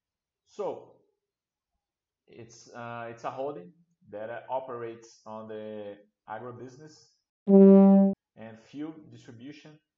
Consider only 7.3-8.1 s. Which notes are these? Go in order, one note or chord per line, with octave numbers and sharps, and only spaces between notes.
G3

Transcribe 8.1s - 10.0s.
and fuel distribution,